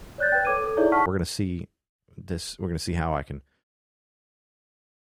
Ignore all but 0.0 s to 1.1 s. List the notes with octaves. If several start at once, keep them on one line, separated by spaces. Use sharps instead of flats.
C#5 D5 F#6 G6 A6
B4 G5
A4 C#5 D6 G#6 D#7
A4
D#4 E4 G#4 C#5 D5 E5
F#5 A5 C#6 F6 B6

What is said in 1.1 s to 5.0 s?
We're going to see this. We're going to see how I can.